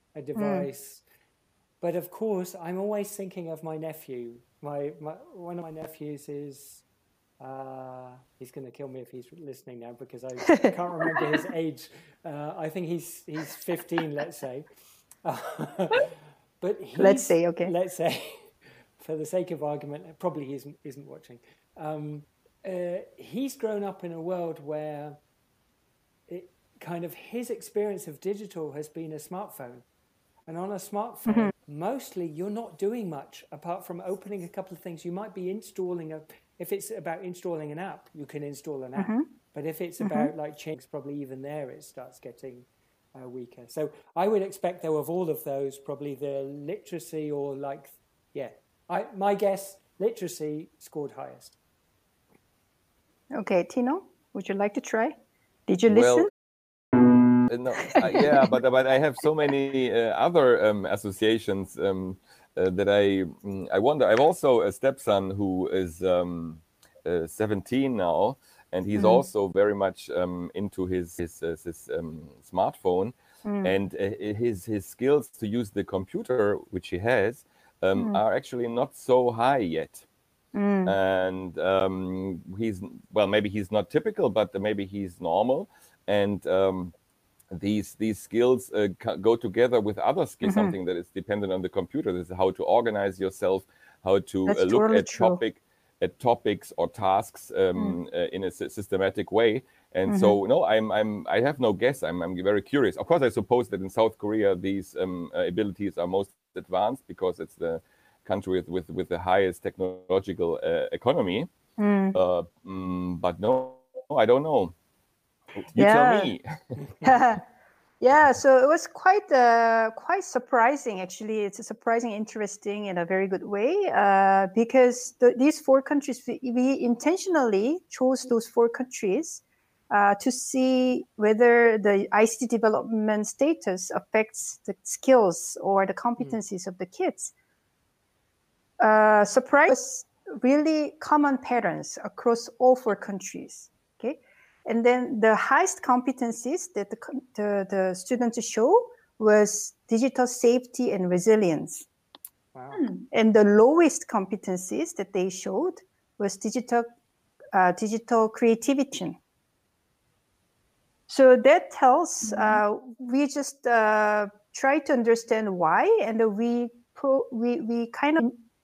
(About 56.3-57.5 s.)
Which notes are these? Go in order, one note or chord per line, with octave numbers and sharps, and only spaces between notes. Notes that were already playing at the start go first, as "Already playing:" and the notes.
B2